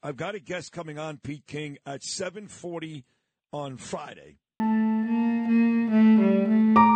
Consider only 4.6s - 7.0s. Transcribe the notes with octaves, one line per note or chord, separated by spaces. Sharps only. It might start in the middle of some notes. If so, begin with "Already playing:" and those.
Already playing: A3 A5
A#3
A#3
A3
G3
A3
A#5 D6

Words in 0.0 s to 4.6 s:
I've got a guest coming on, Pete King, at 7:40 on Friday.